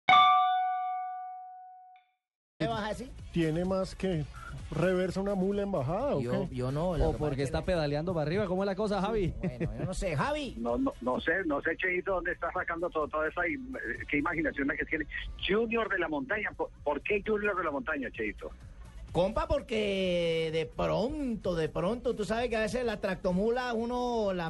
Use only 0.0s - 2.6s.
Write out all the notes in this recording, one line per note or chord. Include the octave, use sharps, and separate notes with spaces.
F#5 D6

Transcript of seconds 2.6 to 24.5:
¿Qué vas a decir? ¿Tiene más que reversa una mula embajada o Yo, qué? yo no. O porque es que está pedaleando para arriba. ¿Cómo es la cosa, Javi? Bueno, yo no sé. Javi. No, no, no sé, no sé, Cheito, dónde está sacando todo, toda esa, eh, qué imaginación la que tiene. Junior de la montaña, ¿por, por qué Junior de la montaña, Cheito? Compa, porque de pronto, de pronto, tú sabes que a veces la tractomula uno la